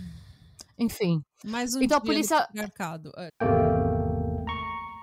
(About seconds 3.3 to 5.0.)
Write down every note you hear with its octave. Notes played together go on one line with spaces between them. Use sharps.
G#1 E2 C3 A3 A#3 G5
A#5 C#6